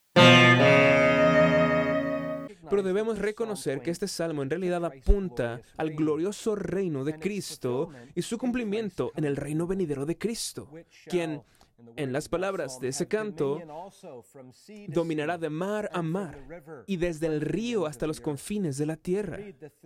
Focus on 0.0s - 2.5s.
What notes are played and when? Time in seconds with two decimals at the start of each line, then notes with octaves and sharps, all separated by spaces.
0.16 B2 E3 F3
0.60 E2 C#3 D#5